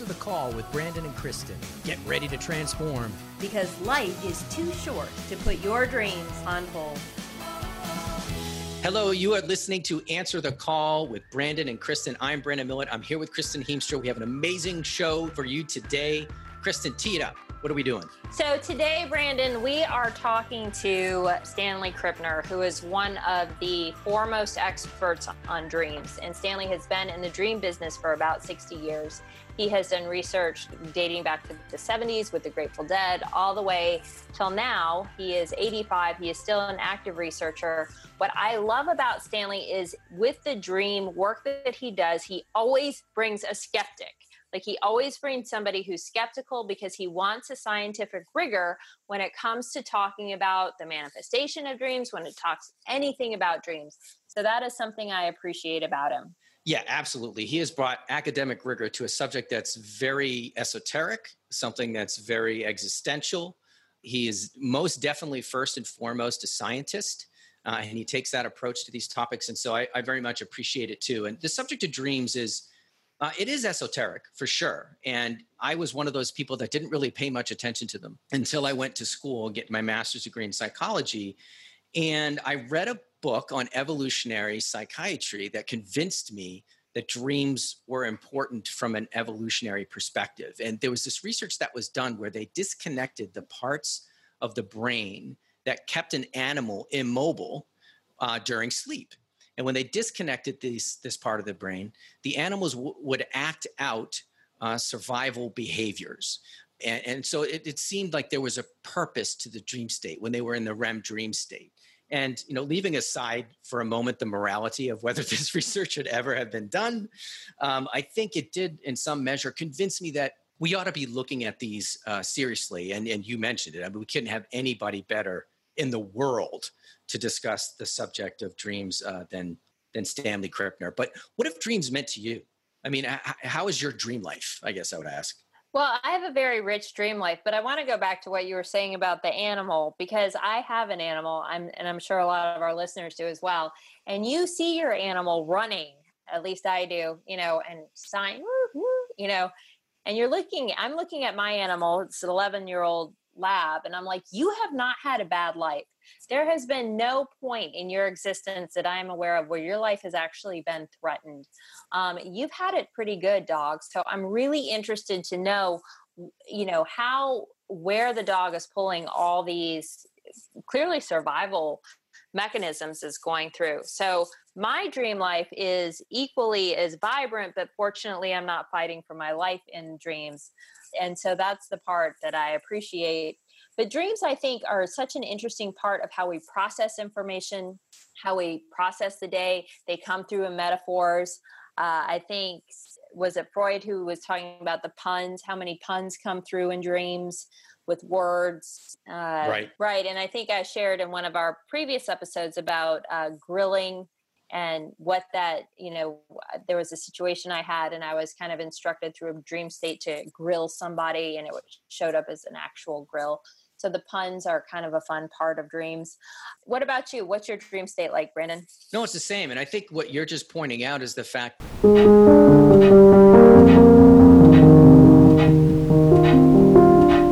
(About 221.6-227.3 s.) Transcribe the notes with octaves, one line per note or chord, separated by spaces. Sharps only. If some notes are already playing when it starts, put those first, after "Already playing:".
G#3
G#3
D4
D3
G3
G3
G3
A#3
F2
A#3
F2
F2
D#3
D#3
C3
D#3
D#3
D#3
D#3
D#3
F4
C4
G3
F4
D4